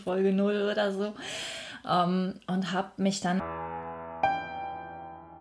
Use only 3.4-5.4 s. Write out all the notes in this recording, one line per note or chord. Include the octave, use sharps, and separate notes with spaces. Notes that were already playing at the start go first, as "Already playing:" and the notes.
Already playing: E2 E3
G5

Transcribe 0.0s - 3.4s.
Folge 0 oder so. Ähm, und habe mich dann